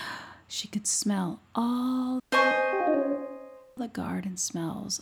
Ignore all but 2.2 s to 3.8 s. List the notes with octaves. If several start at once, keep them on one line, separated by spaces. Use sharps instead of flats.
C4 C5 D#5 G#5 C#6
G4
F4
D#4
C#4